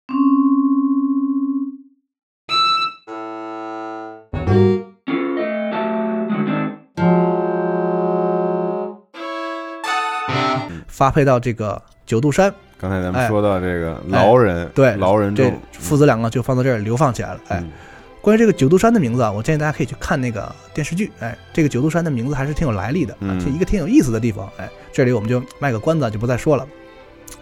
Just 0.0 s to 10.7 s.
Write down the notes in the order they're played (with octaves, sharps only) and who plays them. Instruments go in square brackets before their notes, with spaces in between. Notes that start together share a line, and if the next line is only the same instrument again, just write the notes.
[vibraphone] C4 C#4
[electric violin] E6
[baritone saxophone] A2
[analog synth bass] E2 [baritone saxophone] F#3
[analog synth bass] G#2 [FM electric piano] G3 F#4 [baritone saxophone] A#3
[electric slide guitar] C#4 F4 A4
A3 D#5
F#3 A3 G4 E5 A5
D3 F#3 G#3
D#3 G#3 C4 D4 D#4
[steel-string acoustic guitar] F3 [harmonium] F#3 G#3
[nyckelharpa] E4 C#5
[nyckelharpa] A4 D#6 [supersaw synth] F#5 A5
[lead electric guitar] C3 [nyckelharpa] D4 A#5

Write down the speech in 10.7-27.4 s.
发配到这个九度山。刚才咱们哎说到这个劳人，对劳人这，父子两个就放到这儿流放起来了。哎，关于这个九度山的名字啊，我建议大家可以去看那个电视剧。哎，这个九度山的名字还是挺有来历的，啊嗯是一个挺有意思的地方。哎，这里我们就卖个关子，就不再说了。